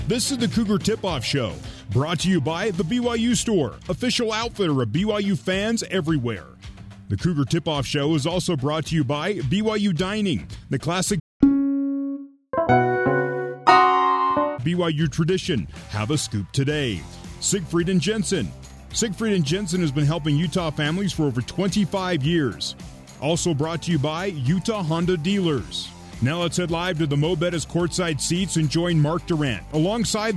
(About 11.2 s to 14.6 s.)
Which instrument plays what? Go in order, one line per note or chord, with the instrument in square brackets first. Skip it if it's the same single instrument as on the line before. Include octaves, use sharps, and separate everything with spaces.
[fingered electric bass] C#4
[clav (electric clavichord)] E4 C5
[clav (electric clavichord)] B2 E4 [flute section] F#4 B4 [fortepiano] F#5
[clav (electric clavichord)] C#3 C4
[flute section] C#4 C6 D6 [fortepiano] F#4 A#5 D#6
[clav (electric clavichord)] D4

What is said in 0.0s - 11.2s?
This is the Cougar Tip Off Show, brought to you by the BYU Store, official outfitter of BYU fans everywhere. The Cougar Tip Off Show is also brought to you by BYU Dining, the classic